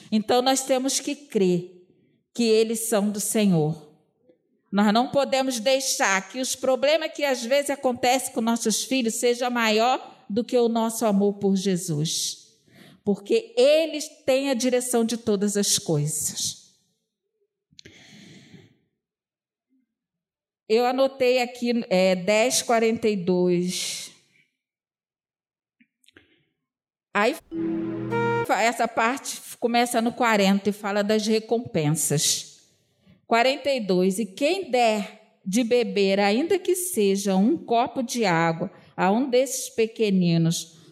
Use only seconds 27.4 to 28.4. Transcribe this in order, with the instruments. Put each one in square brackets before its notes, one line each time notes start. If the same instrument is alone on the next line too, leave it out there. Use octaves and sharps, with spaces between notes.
[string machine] B2 F3 G#3 [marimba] E4
[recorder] A#4